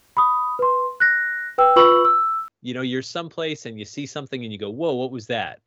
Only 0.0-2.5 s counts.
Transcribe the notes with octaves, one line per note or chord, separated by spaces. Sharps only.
B5 D#6
B4 C6
F#6 A#6
B4 G5 E6
F4 B4 B5 C#6 E6 F#7
E6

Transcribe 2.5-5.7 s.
You know, you're someplace and you see something and you go, whoa, what was that?